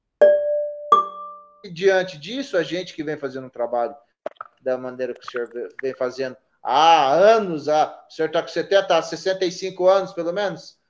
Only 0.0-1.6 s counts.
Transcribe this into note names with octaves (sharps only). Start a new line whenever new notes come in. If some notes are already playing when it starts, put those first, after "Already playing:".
D5
D6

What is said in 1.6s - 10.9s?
e, diante disso, a gente que vem fazendo um trabalho da maneira que o senhor vem fazendo há anos, há, o senhor está com 70, 65 anos, pelo menos,